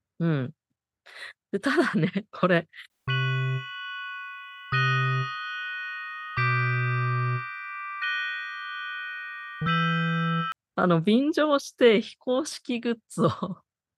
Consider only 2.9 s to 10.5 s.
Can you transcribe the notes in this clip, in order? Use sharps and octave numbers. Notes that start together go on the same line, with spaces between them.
C3 C#6 F#6 B6 D#7 F#7
C3 D#6 F#6 A#6 D#7 G7
B2 D6 G6 B6 D7
F#6 A#6 D#7 G7
D#3
E3 E6 G6 B6 D#7 F#7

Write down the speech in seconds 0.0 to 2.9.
うん。で、ただね、これ、